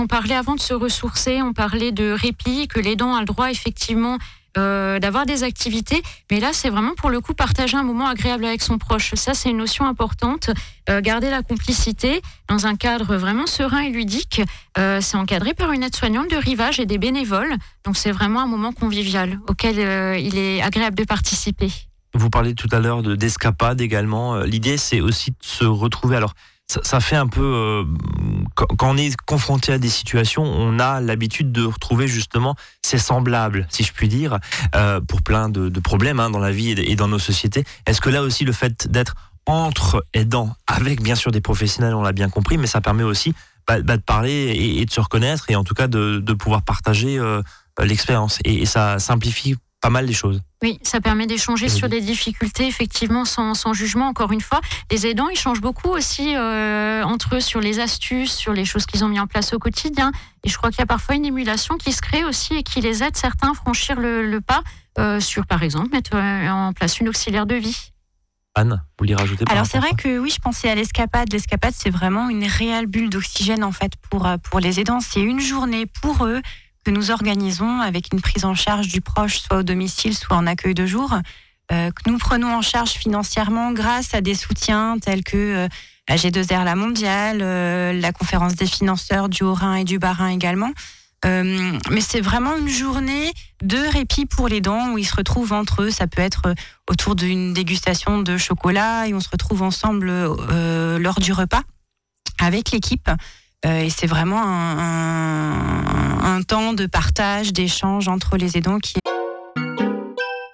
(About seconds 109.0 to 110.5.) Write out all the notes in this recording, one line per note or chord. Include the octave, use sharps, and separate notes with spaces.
F4 A#4 C5 C#5 F#5
D#3 B3 F6 C#7
G#3 B3 C#4 G4 A#4 B4
B4 G5 G6 E7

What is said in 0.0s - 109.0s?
On parlait avant de se ressourcer, on parlait de répit, que l'aidant a le droit effectivement euh, d'avoir des activités. Mais là, c'est vraiment pour le coup partager un moment agréable avec son proche. Ça, c'est une notion importante. Euh, garder la complicité dans un cadre vraiment serein et ludique. Euh, c'est encadré par une aide-soignante de rivage et des bénévoles. Donc, c'est vraiment un moment convivial auquel il est agréable de participer. Vous parlez tout à l'heure de d'escapade également. L'idée, c'est aussi de se retrouver. Alors, ça, ça fait un peu euh, quand, on est confronté à des situations, on a l'habitude de retrouver justement ses semblables, si je puis dire, euh, pour plein de, de problèmes hein, dans la vie et, dans nos sociétés. Est-ce que là aussi, le fait d'être entre aidants, avec bien sûr des professionnels, on l'a bien compris, mais ça permet aussi bah, bah, de parler et, de se reconnaître et en tout cas de, de pouvoir partager euh, l'expérience. Et ça simplifie pas mal les choses. Oui, ça permet d'échanger sur des difficultés, effectivement, sans, sans jugement, encore une fois. Les aidants, ils changent beaucoup aussi euh, entre eux sur les astuces, sur les choses qu'ils ont mis en place au quotidien. Et je crois qu'il y a parfois une émulation qui se crée aussi et qui les aide certains à franchir le, le pas euh, sur, par exemple, mettre euh, en place une auxiliaire de vie. Anne, vous voulez rajouter par Alors c'est vrai que oui, je pensais à l'escapade. L'escapade, c'est vraiment une réelle bulle d'oxygène en fait pour pour les aidants. C'est une journée pour eux que nous organisons avec une prise en charge du proche, soit au domicile, soit en accueil de jour, euh, que nous prenons en charge financièrement grâce à des soutiens tels que euh, la G2R La Mondiale, euh, la conférence des financeurs du Haut-Rhin et du Bas-Rhin également. Euh, mais c'est vraiment une journée de répit pour les dents où ils se retrouvent entre eux. Ça peut être autour d'une dégustation de chocolat et on se retrouve ensemble lors du repas avec l'équipe. Euh, et c'est vraiment un, un- un temps de partage, d'échange entre les aidants qui